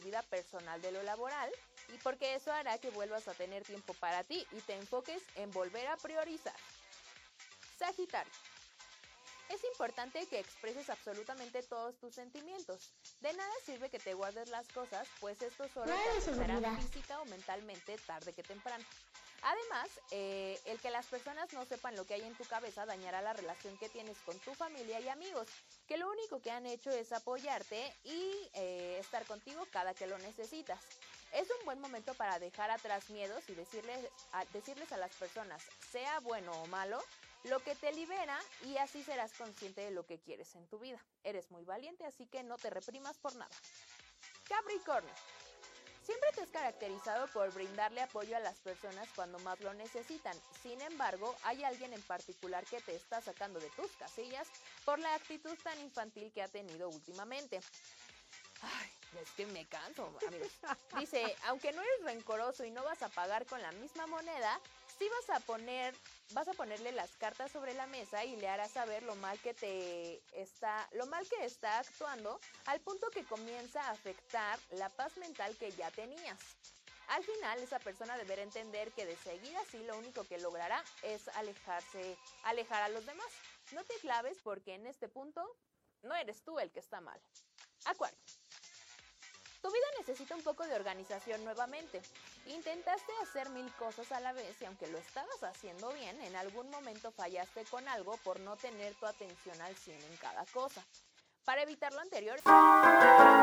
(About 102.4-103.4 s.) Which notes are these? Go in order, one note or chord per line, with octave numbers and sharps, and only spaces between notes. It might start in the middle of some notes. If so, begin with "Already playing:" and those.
D#4 G4 F#5 C#6
E4 C5
B4 C5 G5 A#5
A3 C#4 A#4 A#5